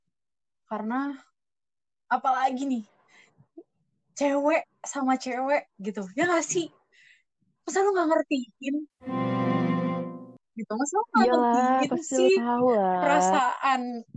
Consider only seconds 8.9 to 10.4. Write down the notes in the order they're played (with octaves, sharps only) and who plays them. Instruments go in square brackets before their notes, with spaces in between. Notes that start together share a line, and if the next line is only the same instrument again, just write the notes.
[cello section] B2 F3 G3 B3 C4